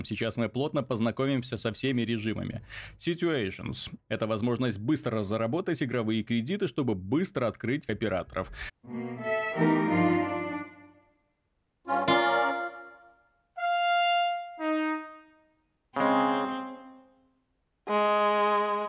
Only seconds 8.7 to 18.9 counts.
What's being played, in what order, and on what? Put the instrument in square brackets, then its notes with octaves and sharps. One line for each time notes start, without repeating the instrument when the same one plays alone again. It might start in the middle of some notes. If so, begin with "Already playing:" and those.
[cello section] B2 A#3
A4 E5
E3 A3 B3 D#4 G4 A#4
G2 F3 D4 D#4 F4
D4
[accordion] G2 C#4 F4
[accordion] C#4 A#4 D5 [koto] F4
[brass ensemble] F5
D#4
[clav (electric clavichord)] C#3 G#3 [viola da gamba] C4
[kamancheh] G#3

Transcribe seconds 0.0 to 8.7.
Сейчас мы плотно познакомимся со всеми режимами. Situations– это возможность быстро заработать игровые кредиты, чтобы быстро открыть операторов.